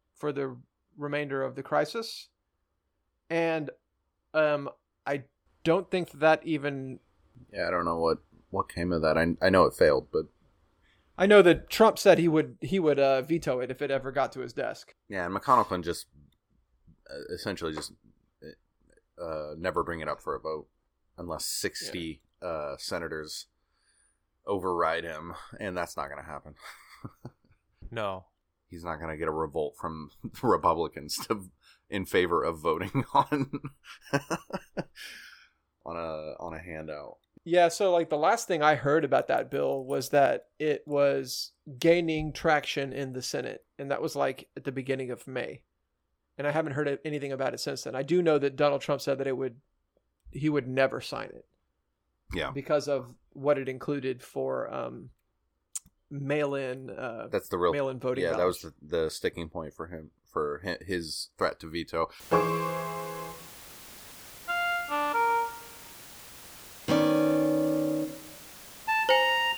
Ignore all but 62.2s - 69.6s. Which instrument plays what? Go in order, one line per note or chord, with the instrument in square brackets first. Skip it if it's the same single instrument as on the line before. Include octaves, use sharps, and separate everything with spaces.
[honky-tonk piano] E3 G#4 C5 C#6 D6
[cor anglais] F5
D4
A#4
[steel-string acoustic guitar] D#3 B3 C#4 D5
[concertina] A5
[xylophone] C5 G#5 [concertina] A#5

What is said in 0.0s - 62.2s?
for the remainder of the crisis. And um, I don't think that even. Yeah, I don't know what what came of that. I I know it failed, but I know that Trump said he would he would uh, veto it if it ever got to his desk. yeah, and McConnell just uh, essentially just uh, never bring it up for a vote unless sixty uh, senators override him, and that's not going to happen. No. He's not going to get a revolt from Republicans to in favor of voting on on a on a handout. Yeah, so like the last thing I heard about that bill was that it was gaining traction in the Senate, and that was like at the beginning of May. And I haven't heard anything about it since then. I do know that Donald Trump said that it would he would never sign it Yeah, because of what it included for um mail-in uh that's the real mail-in voting. yeah, that was the, the sticking point for him for his threat to veto.